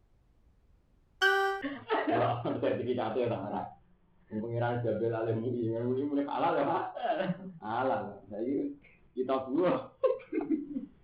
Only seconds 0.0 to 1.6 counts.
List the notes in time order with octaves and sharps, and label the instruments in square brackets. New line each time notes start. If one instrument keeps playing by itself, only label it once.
[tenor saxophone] G4 [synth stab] F#6 G6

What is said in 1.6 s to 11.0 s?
Sertifikat itu tak Pengiran Jabel alih MUI, MUI mulai halal ya pak. Halal. Jadi kita buah.